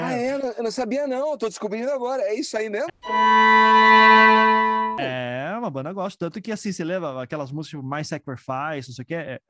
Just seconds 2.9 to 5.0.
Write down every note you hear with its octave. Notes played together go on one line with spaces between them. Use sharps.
A3 B5